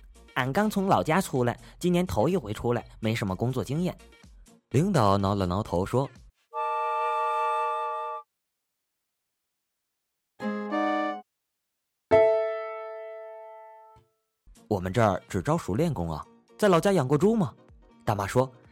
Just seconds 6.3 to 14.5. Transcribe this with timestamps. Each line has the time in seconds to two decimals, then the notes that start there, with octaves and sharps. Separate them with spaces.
6.53 A#4 D#5 A5 D6
10.40 G#3 C4 G#4 G#5
10.72 D#4 D5 F#5
12.11 A4 E5